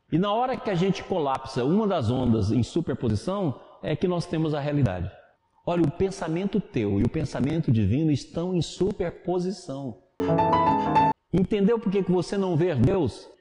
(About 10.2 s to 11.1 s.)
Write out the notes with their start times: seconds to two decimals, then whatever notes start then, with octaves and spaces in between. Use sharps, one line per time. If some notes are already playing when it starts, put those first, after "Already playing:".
Already playing: F#2 A4
10.28 E3
10.38 A5
10.48 B3 B5
10.66 G#3 A5
10.86 D#2
10.95 A5